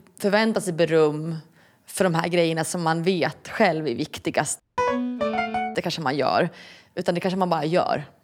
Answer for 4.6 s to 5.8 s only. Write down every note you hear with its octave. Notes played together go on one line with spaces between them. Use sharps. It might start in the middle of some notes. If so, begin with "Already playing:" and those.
B4
B3 C#5
A3 D5
F#5
F5
F#5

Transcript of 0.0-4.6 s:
förvänta sig beröm för de här grejerna som man vet själv är viktigast.